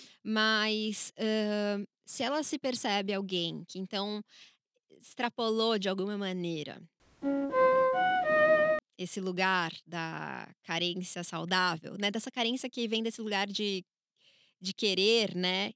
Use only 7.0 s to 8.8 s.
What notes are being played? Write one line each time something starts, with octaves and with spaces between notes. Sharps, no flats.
C#4
C5
F#5
D#5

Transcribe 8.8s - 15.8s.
esse lugar da carência saudável, né? Dessa carência que vem desse lugar de, de querer, né?